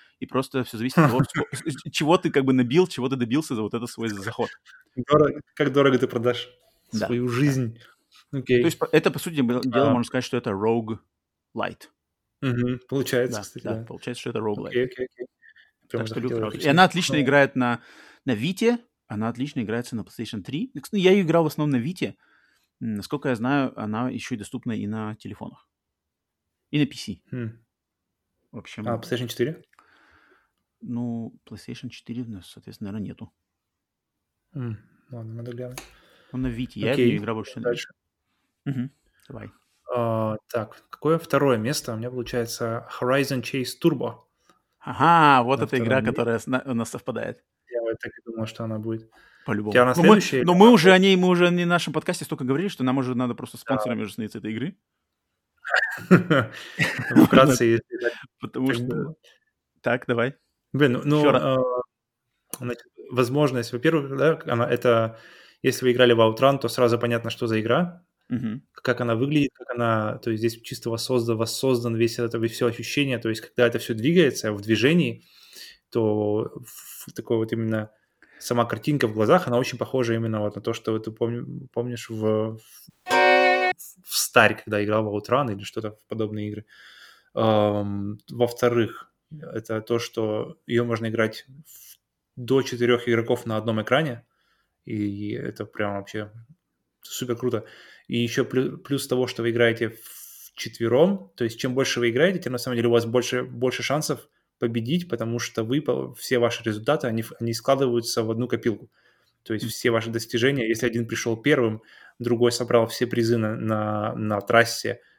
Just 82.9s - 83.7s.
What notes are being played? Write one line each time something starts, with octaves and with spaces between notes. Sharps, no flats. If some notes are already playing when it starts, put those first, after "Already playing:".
C4 F#4 A#4 D5